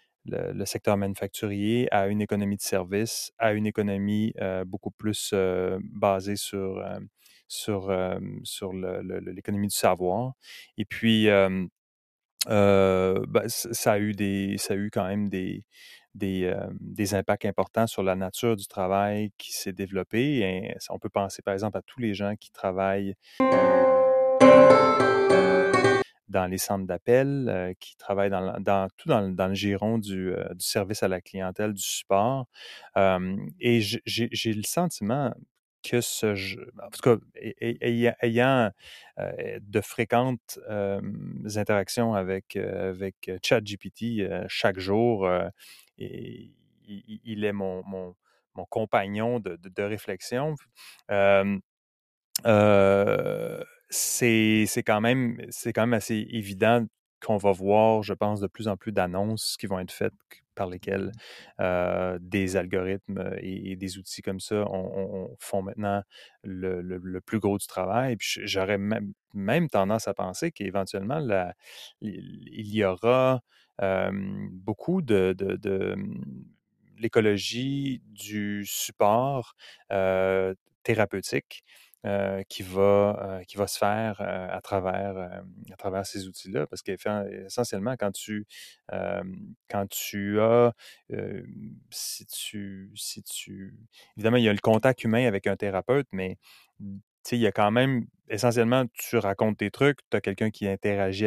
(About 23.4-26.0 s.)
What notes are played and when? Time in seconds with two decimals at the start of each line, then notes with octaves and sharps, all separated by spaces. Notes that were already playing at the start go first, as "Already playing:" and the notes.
Already playing: C4
23.52 F#2 F#3
24.40 F#2 D3 G3 C4
24.70 A4
25.00 G4
25.30 F#2 F#3 G4
25.73 F#4
25.84 G4